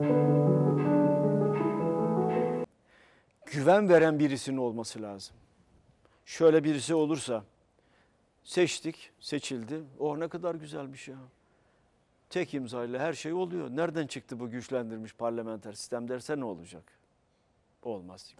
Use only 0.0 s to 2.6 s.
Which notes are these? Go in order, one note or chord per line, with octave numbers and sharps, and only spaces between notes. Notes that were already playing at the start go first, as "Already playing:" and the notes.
Already playing: D3
B3
D3
F#3
G#4
D4
D3
G#3
G#4
E4
E3
A3
F#4
B3